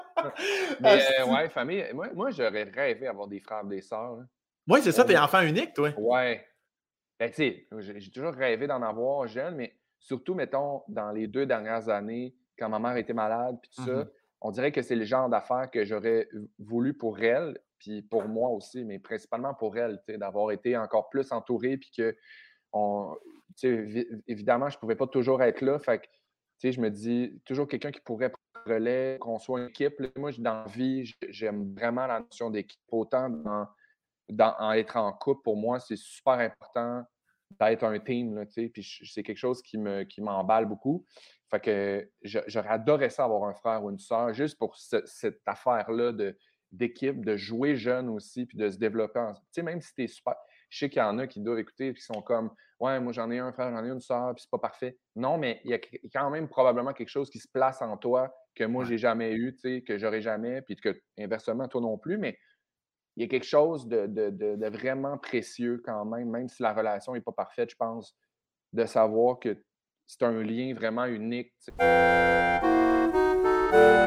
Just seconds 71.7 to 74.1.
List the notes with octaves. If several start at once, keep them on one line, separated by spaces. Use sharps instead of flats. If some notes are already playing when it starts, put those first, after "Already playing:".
F2 B4 F5 G5
A#3 E4 F#4 C5
D#4 F#4
D#4 A4
A#2 G3 A4 F#5